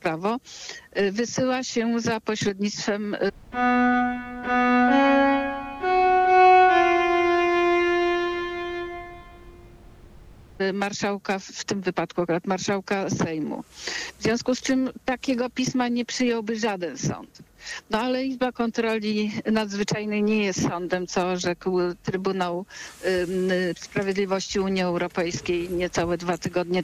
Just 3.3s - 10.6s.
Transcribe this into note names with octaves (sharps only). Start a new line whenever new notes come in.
B3
B3
C#4
F#4
F#4
F4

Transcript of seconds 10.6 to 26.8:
marszałka, w tym wypadku akurat marszałka Sejmu. W związku z czym takiego pisma nie przyjąłby żaden sąd. No ale Izba Kontroli Nadzwyczajnej nie jest sądem, co orzekł Trybunał Sprawiedliwości Unii Europejskiej niecałe dwa tygodnie